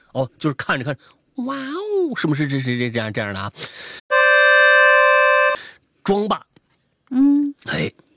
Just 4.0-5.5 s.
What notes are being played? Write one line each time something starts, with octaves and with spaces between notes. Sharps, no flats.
C5 D5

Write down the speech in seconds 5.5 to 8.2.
妆罢，嗯，哎，